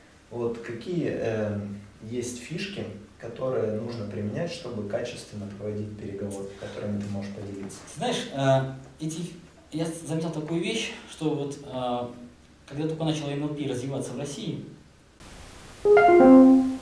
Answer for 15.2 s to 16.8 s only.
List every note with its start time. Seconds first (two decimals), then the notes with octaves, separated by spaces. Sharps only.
15.85 G#4
15.97 F5
16.08 F4
16.20 C4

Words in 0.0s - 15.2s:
Вот какие э, есть фишки, которые нужно применять, чтобы качественно проводить переговоры, которыми ты можешь поделиться? Знаешь, э, эти, я заметил такую вещь, что вот э, когда только начал НЛП развиваться в России,